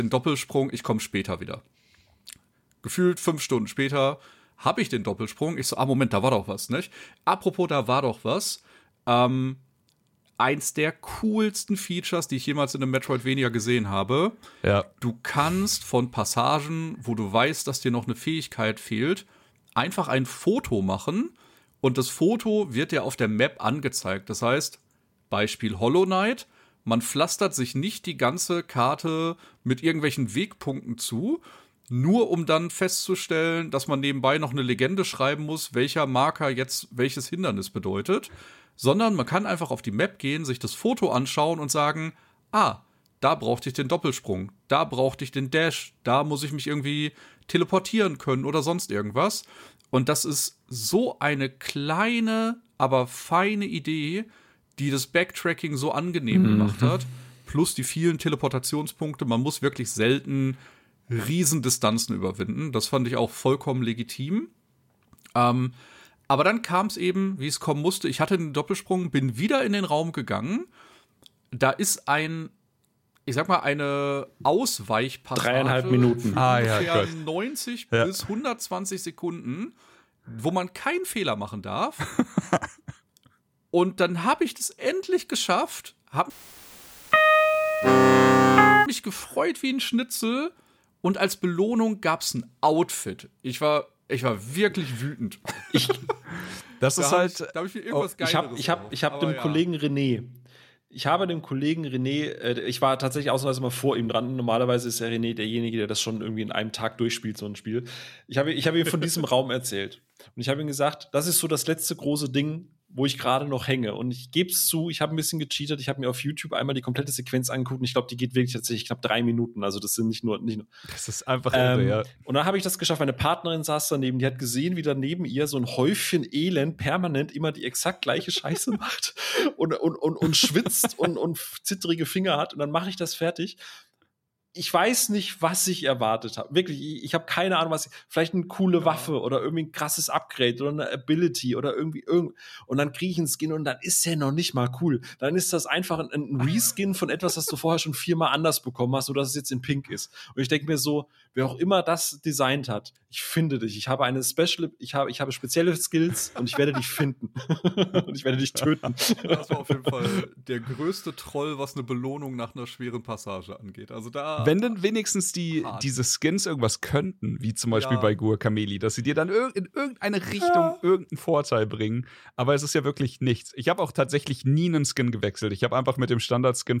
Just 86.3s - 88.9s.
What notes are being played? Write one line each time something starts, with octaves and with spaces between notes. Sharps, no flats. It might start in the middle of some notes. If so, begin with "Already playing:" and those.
D#5
G2 C3
G#4